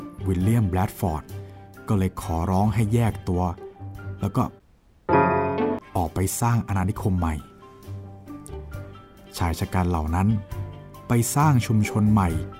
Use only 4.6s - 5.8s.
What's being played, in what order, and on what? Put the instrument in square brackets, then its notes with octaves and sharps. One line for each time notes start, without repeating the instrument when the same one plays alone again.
[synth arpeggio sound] F#2 E4 D#7 [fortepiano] C#3 F3
[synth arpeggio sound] A3 B3 D4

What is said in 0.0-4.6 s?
วิลเลียมแบลดฟอร์ดก็เลยขอร้องให้แยกตัวแล้วก็